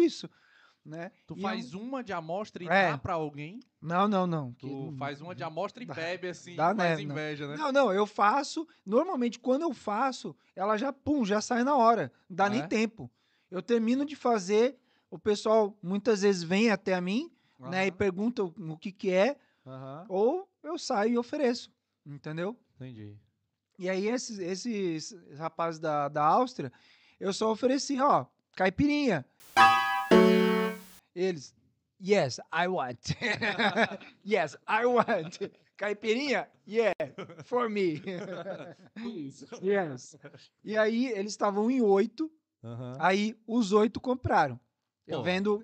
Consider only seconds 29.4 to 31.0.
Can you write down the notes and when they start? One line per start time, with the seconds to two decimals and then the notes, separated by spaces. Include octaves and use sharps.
29.57 G5 B5 C#6 D#6 G#6 E7
30.11 F#3 A3